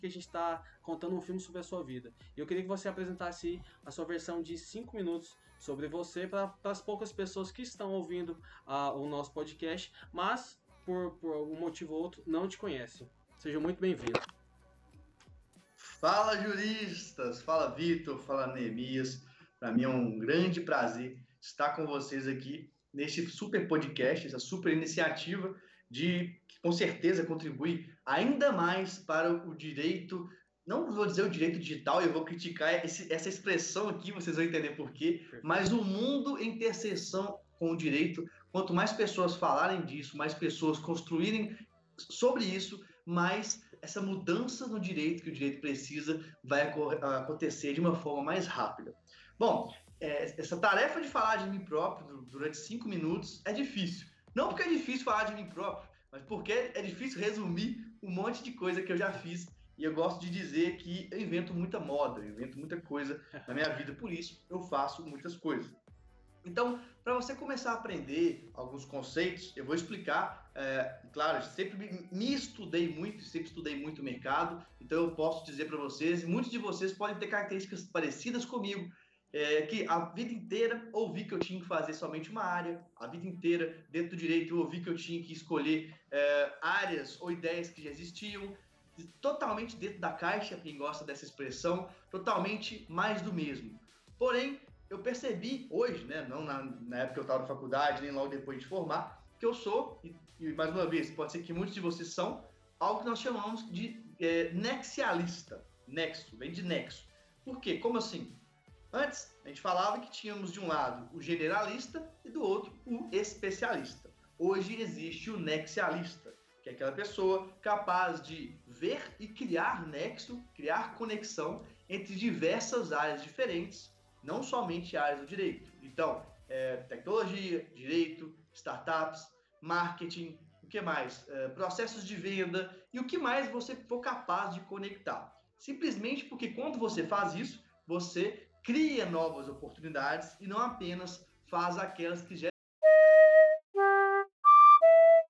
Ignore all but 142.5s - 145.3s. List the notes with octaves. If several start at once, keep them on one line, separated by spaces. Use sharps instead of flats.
D#5
G4
D6
E5